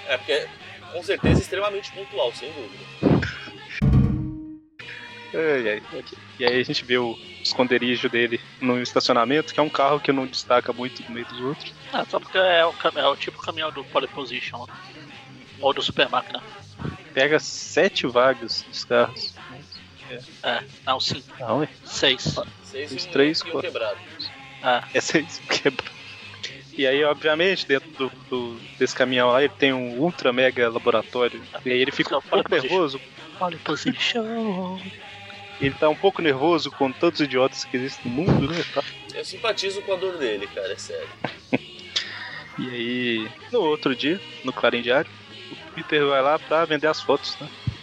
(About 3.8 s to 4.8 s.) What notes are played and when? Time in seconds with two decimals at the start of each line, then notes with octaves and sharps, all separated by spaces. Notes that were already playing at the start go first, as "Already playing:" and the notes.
3.82 D3
3.87 B3
3.93 C#3
3.98 D#3
4.04 D#4